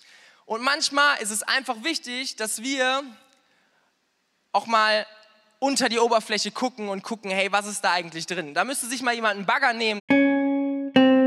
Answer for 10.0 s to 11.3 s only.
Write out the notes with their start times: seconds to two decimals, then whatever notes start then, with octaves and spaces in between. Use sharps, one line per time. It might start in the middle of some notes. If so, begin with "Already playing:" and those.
10.10 C#4
10.96 C4